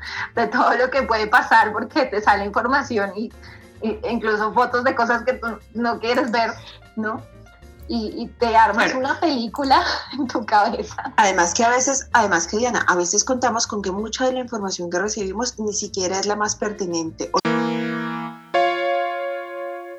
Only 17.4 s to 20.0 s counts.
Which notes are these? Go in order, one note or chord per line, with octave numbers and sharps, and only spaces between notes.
E3 A#3
F4 C#5 F5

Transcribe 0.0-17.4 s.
de todo lo que puede pasar porque te sale información y, incluso fotos de cosas que tú no quieres ver, ¿no? Y, te armas una película en tu cabeza. Además que a veces, además que Diana, a veces contamos con que mucha de la información que recibimos ni siquiera es la más pertinente o